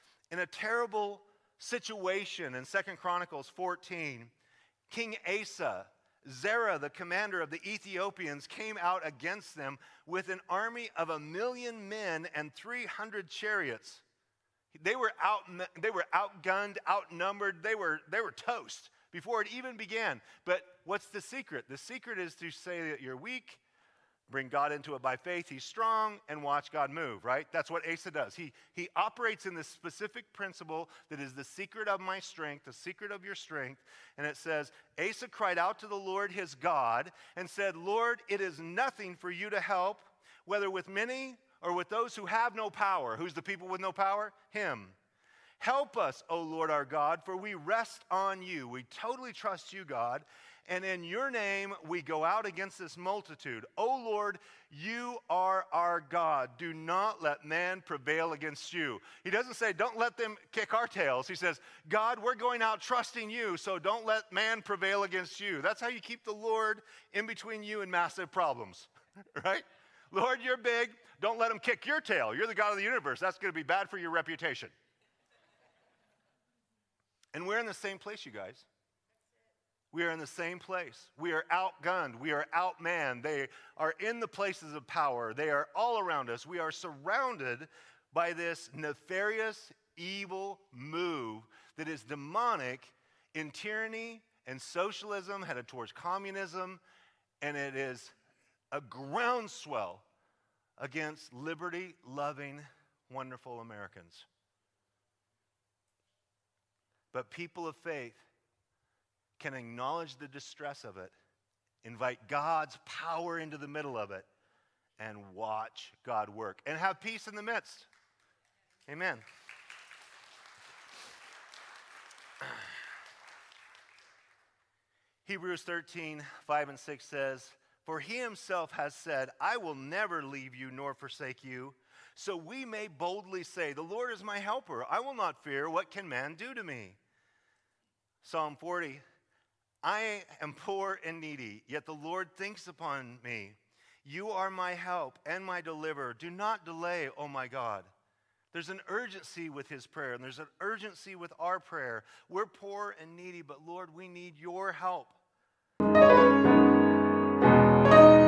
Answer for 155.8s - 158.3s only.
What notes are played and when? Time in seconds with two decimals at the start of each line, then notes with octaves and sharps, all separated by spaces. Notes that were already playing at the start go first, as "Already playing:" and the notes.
Already playing: F#2 D#3 G#3
155.95 D#5
156.02 C#5
156.10 B4
156.17 C#4 C#5
156.44 F#2 D#3 G#3 B3
157.42 E2 B2 G#3 B3
157.85 C#5
157.91 D#4 D#5